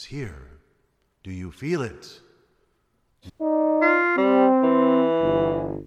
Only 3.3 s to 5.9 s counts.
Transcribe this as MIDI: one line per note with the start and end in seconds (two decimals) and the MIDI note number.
3.41 4.00 63
3.41 4.00 74
3.82 4.15 65
4.18 4.46 55
4.18 5.06 60
4.63 5.78 52
5.22 5.79 31